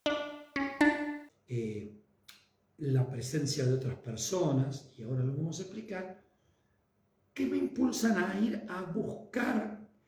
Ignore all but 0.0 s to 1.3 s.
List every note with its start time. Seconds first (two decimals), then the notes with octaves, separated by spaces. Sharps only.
0.06 D4
0.56 C#4
0.81 D4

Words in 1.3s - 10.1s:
eh, la presencia de otras personas, y ahora lo vamos a explicar, que me impulsan a ir a buscar